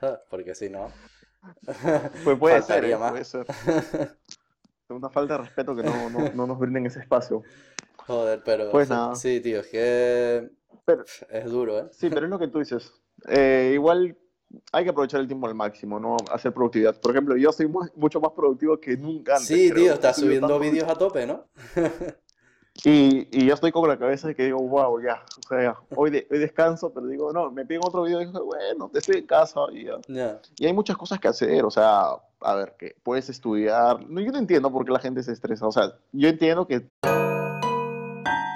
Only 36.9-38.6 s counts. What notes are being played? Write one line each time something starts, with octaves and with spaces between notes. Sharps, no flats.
D3 G3 C#4 E4 A#4 F#6 D#7
A#3 B5
F#5 A5 A#5 G6